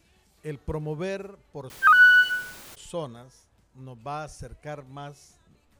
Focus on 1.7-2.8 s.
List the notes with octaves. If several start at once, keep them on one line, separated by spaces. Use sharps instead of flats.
G6
D#6
F#6